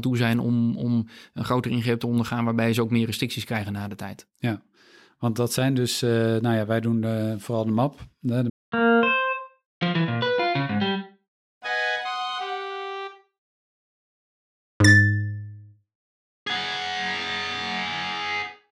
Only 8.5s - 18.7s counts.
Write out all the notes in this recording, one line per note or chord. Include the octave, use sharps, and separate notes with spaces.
A#3
C5
F3
E3
A#2
B4
F4
C#3
G#2
G3
B4 D#5 F#5 G#5
C6 D#6
G4
G#2 A6
G#4 F#5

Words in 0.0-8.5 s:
toe zijn om, om een grotere ingreep te ondergaan, waarbij ze ook meer restricties krijgen na de tijd. Ja. Want dat zijn dus, uh, nou ja, wij doen de, vooral de MAP, de, de